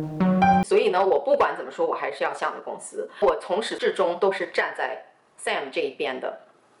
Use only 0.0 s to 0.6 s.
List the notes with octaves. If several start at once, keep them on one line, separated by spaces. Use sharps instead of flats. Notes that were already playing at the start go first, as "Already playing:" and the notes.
Already playing: D#3
F#3
G5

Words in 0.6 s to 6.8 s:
所以呢，我不管怎么说，我还是要向着公司。我从始至终都是站在 Sam 这一边的。